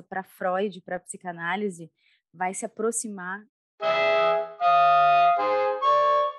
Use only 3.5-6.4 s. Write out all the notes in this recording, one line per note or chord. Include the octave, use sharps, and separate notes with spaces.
G#4 E5
F5 D#6
G#4 C5
D5 C#6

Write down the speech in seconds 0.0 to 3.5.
para Freud, para psicanálise, vai se aproximar